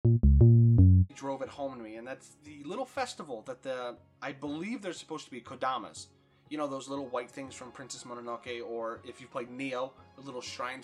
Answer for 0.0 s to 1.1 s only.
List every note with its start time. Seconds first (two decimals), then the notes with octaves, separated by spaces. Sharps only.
0.05 A#2
0.23 C#2
0.41 A#2
0.78 F#2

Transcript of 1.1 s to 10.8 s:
drove it home to me, and that's the little festival that the I believe they're supposed to be Kodamas. You know those little white things from Princess Mononoke, or if you've played Nioh, the little shrine